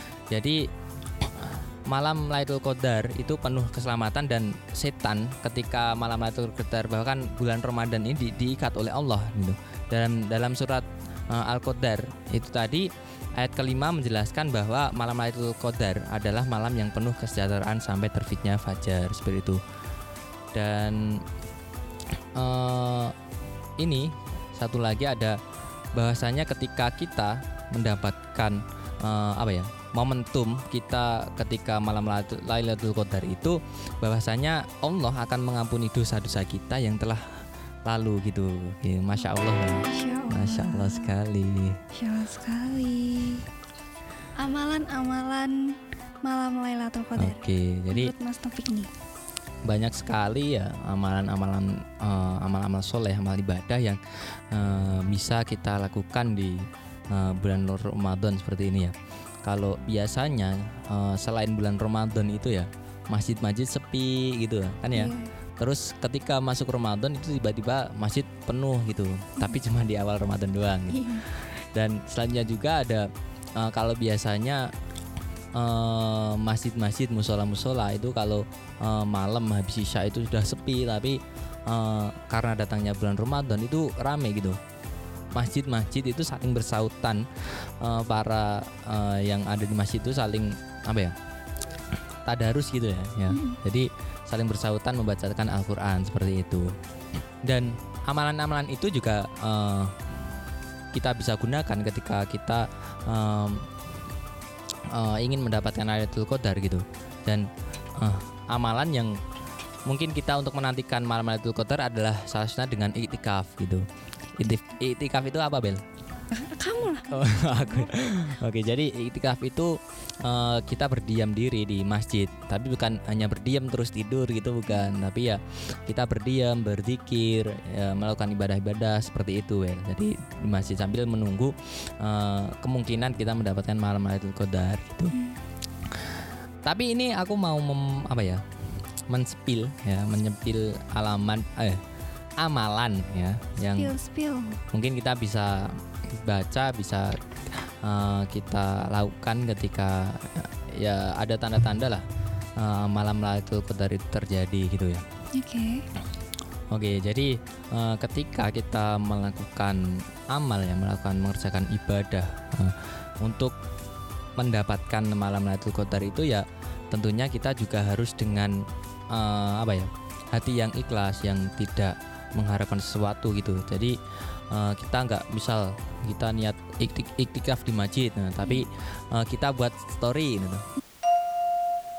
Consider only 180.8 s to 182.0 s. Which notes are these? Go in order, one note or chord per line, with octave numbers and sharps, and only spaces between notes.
F5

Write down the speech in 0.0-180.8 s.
Jadi malam Lailatul Qadar itu penuh keselamatan dan setan ketika malam Lailatul Qadar bahkan bulan Ramadan ini di- diikat oleh Allah gitu. Dalam dalam surat eh, Al-Qadar itu tadi ayat kelima menjelaskan bahwa malam Lailatul Qadar adalah malam yang penuh kesejahteraan sampai terbitnya fajar seperti itu. Dan eh, ini satu lagi ada bahwasanya ketika kita mendapatkan eh, apa ya momentum kita ketika malam Lailatul- Qadar itu bahwasanya Allah akan mengampuni dosa-dosa kita yang telah lalu gitu. Ya, Masya Allah, Masya Allah. Masya Allah sekali. Masya Allah sekali. Amalan-amalan malam Lailatul Qadar. Oke, jadi Menurut Mas Topik nih banyak sekali ya amalan-amalan eh, amal-amal soleh, amal ibadah yang eh, bisa kita lakukan di eh, bulan Ramadan seperti ini ya. Kalau biasanya eh, selain bulan Ramadan itu ya masjid-masjid sepi gitu kan ya. Iya. Terus ketika masuk Ramadan itu tiba-tiba masjid penuh gitu. Tapi cuma di awal Ramadan doang. Gitu. Iya. Dan selanjutnya juga ada eh, kalau biasanya eh, masjid-masjid musola-musola itu kalau eh, malam habis isya itu sudah sepi tapi eh, karena datangnya bulan Ramadan itu rame gitu. Masjid-masjid itu saling bersautan eh, para eh, yang ada di masjid itu saling apa ya? tadarus gitu ya, ya. Jadi saling bersautan membacakan Al-Qur'an seperti itu. Dan amalan-amalan itu juga eh, kita bisa gunakan ketika kita em, eh, ingin mendapatkan Lailatul Qadar gitu dan eh, amalan yang mungkin kita untuk menantikan malam Lailatul Qadar adalah salah satunya dengan iktikaf gitu iktikaf itu apa Bel? Kamu lah Oh, aku. Oke, jadi iktikaf itu eh, kita berdiam diri di masjid, tapi bukan hanya berdiam terus tidur gitu bukan, tapi ya kita berdiam, berzikir, ya, melakukan ibadah-ibadah seperti itu ya. Jadi di masjid sambil menunggu eh, kemungkinan kita mendapatkan malam Lailatul Qadar gitu. Tapi ini aku mau mem, apa ya? menspil ya, menyempil alaman eh amalan ya yang Spill spill mungkin kita bisa baca bisa uh, kita lakukan ketika uh, ya ada tanda-tanda lah uh, malam Lailatul Qadar itu terjadi gitu ya. Oke Oke, jadi uh, ketika kita melakukan amal ya, melakukan mengerjakan ibadah uh, untuk mendapatkan malam Lailatul Qadar itu ya tentunya kita juga harus dengan uh, apa ya? hati yang ikhlas yang tidak mengharapkan sesuatu gitu. Jadi uh, kita nggak misal kita niat iktik- iktikaf di masjid, nah, tapi uh, kita buat story gitu.